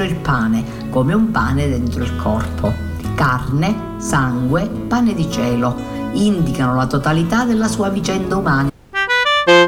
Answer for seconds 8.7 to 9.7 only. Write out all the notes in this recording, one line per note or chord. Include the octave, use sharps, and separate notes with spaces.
G4
B4
D5
F3 C5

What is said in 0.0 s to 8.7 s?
il pane, come un pane dentro il corpo. Carne, sangue, pane di cielo indicano la totalità della sua vicenda umana